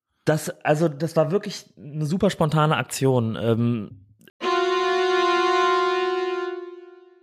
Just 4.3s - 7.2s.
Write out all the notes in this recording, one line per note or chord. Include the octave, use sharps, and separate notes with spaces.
F4 F#4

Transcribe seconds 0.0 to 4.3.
das, also das war wirklich eine super spontane Aktion. Ähm,